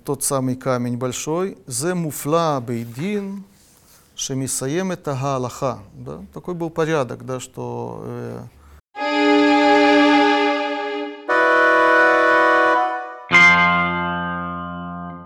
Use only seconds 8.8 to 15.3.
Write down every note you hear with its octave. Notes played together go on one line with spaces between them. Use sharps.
D4 G#4
E4 F#4 B4 D5 D#5 F#5
F2 F3 C6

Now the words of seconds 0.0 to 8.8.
тот самый камень большой, зе муфла бейдин, шемисаем это галаха. Да? Такой был порядок, да, что э,